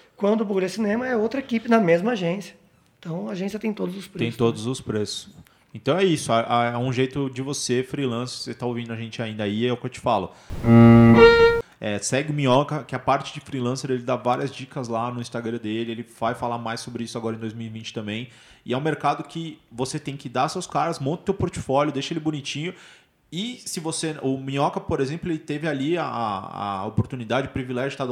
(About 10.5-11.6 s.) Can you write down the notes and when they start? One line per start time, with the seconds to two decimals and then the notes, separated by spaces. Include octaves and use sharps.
10.65 A#2
11.17 A#4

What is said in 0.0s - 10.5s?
Quando o Bagulho é Cinema é outra equipe na mesma agência. Então a agência tem todos os preços. Tem todos os preços. Então é isso. É um jeito de você, freelancer, você está ouvindo a gente ainda aí, é o que eu te falo.